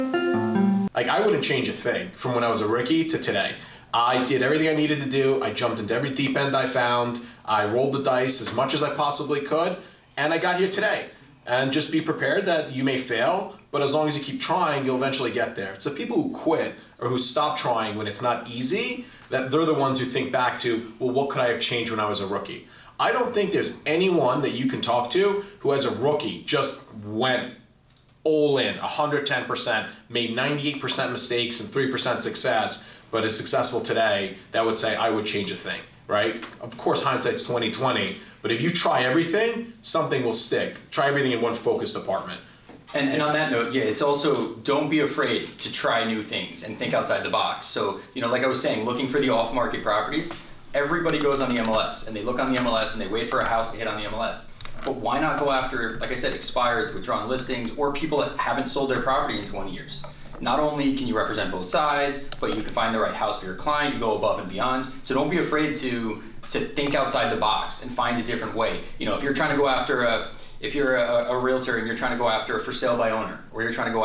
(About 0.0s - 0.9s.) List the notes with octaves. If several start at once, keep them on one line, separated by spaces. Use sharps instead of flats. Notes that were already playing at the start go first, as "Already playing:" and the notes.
Already playing: C4
F4
A2
G3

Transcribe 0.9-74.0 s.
Like I wouldn't change a thing from when I was a rookie to today. I did everything I needed to do. I jumped into every deep end I found. I rolled the dice as much as I possibly could, and I got here today. And just be prepared that you may fail, but as long as you keep trying, you'll eventually get there. It's the people who quit or who stop trying when it's not easy that they're the ones who think back to, well, what could I have changed when I was a rookie? I don't think there's anyone that you can talk to who, as a rookie, just went all in, 110%, made 98% mistakes and 3% success, but is successful today, that would say I would change a thing, right? Of course, hindsight's 2020, but if you try everything, something will stick. Try everything in one focused department. And, and on that note, yeah, it's also don't be afraid to try new things and think outside the box. So, you know, like I was saying, looking for the off market properties, everybody goes on the MLS and they look on the MLS and they wait for a house to hit on the MLS. But why not go after, like I said, expireds, withdrawn listings, or people that haven't sold their property in 20 years? Not only can you represent both sides, but you can find the right house for your client, you go above and beyond. So don't be afraid to to think outside the box and find a different way. You know, if you're trying to go after a if you're a, a realtor and you're trying to go after a for sale by owner or you're trying to go